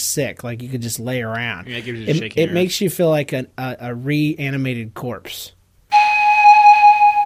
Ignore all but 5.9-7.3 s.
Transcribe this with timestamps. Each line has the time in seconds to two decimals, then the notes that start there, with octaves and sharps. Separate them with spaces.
5.92 G#5